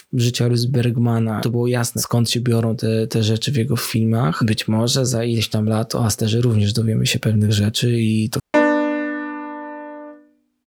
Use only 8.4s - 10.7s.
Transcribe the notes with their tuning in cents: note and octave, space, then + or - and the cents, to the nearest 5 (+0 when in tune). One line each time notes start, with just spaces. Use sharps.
B3 -15 D4 +20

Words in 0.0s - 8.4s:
życiorys Bergmana, to było jasne, skąd się biorą te, te rzeczy w jego filmach. Być może za ileś tam lat o Asterze również dowiemy się pewnych rzeczy i to